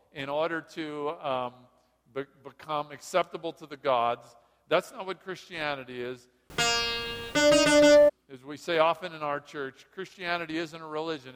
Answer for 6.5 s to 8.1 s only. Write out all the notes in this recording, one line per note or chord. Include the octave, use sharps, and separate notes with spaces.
A#3
D4
D#4
D4
D4